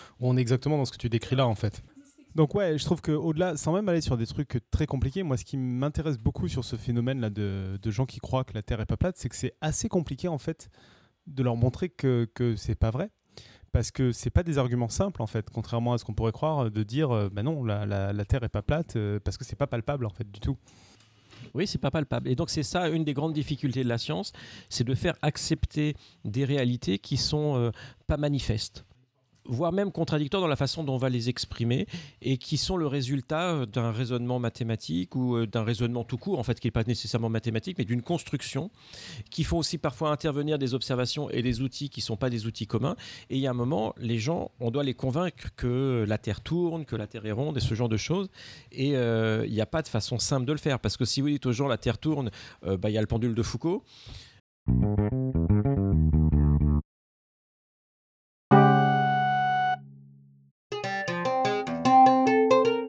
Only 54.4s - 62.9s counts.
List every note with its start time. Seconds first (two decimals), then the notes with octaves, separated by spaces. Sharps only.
54.68 B1
54.82 G#2
54.98 G#2
55.12 C3
55.35 E2
55.50 G#2
55.65 C#3
55.77 G2
55.92 D#2
56.13 D#2
56.32 D2
56.60 D2
58.51 C#3 G#3 G4 F#5
60.72 G#4
60.84 G3
61.08 F3
61.25 C4
61.45 G#3
61.67 E2
61.85 C4
62.06 C4
62.27 A4
62.51 C5
62.65 A#4